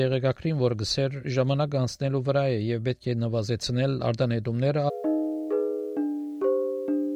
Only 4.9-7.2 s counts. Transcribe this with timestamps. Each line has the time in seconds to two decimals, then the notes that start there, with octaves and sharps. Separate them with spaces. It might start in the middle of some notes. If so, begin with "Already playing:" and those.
Already playing: G#4 B4 F5
5.04 D#4 D#5
5.51 G#4 B4
5.97 D4
6.41 G4 C5
6.88 D4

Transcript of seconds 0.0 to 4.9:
դեղեկակրին, որ գսեր ժամանակ անցնելու վրա է եւ պետք է նվազեցնել արտանետումները